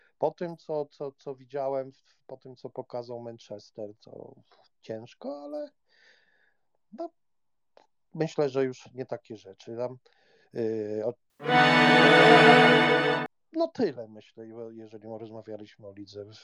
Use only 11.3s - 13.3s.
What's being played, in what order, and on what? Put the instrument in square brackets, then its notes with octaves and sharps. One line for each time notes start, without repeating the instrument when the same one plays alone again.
[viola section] D3 E3 B3 D#4 F#5 A5